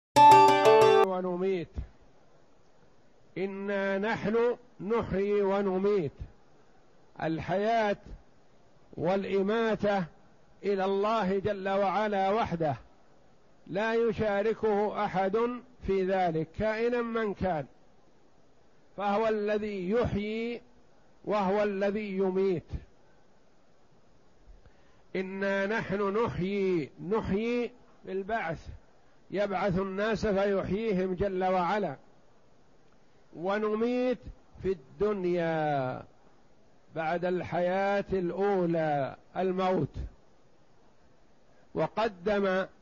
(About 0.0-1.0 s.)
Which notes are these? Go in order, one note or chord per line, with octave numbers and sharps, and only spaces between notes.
D4
G4
D4
A3
G4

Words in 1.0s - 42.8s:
ونميت. إنا نحن نحيي ونميت. الحياة والإماتة إلى الله جل وعلا وحده. لا يشاركه أحد في ذلك كائنا من كان. فهو الذي يحيي وهو الذي يميت. إنا نحن نحيي نحيي بالبعث. يبعث الناس فيحييهم جل وعلا. ونميت في الدنيا بعد الحياة الأولى الموت. وقدم